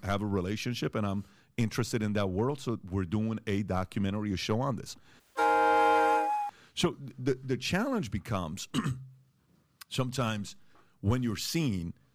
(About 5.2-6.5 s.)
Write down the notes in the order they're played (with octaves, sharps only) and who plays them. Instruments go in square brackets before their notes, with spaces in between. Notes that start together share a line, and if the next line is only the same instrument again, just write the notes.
[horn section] D#4 A#4 C5 [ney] G#5